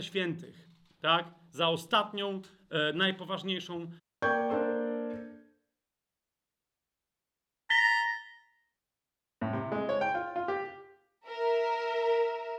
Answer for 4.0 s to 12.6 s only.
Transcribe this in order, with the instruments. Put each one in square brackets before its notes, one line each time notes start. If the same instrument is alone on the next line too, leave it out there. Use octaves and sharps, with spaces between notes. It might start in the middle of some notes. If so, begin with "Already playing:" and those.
[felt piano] A#3 D5 G5 C#6 G6 G#6
A#3 D4 A4 C5
[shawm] A#5 [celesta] A6 B6 G7
[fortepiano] A2
C3
G#3
C#5
G5
F4
F4
G4
[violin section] A#4 E5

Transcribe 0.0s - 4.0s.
świętych. Tak? Za ostatnią, e, najpoważniejszą